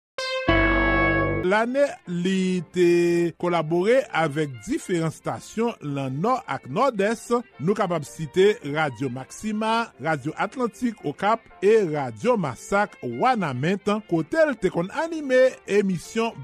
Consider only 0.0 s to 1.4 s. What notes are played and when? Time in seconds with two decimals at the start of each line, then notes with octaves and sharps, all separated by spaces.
0.18 C5
0.49 G1 E4 C#5